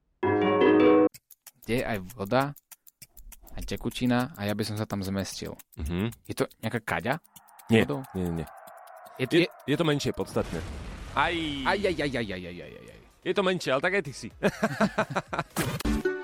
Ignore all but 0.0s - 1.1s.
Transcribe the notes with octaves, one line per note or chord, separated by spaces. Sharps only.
G#2 F#4
F#3 G#4
D#4 F#4 A#4
B3 G#4 B4